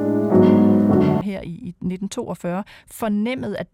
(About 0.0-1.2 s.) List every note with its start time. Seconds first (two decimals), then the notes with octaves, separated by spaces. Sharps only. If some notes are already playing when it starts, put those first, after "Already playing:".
Already playing: A2 G#3 D4
0.30 G#2 F#3 B3 F#4
0.89 F#2 D3 A3 D4 F#4